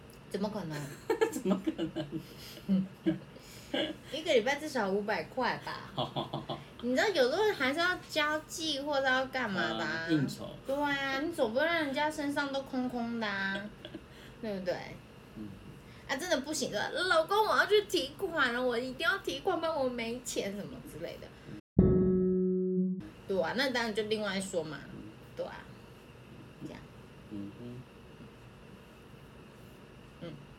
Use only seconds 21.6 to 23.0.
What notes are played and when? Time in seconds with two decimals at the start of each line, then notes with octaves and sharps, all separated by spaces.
21.79 F#3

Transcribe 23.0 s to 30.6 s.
对啊，那当然就另外说嘛，对啊，这样，嗯嗯，嗯，